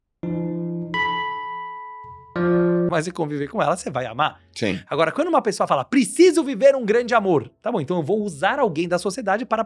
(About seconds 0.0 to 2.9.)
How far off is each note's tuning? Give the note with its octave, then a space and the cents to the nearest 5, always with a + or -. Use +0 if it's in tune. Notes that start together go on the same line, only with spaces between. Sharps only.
F3 -40 D#4 -25
A4 -35 B5 +0
F3 +0 D5 +0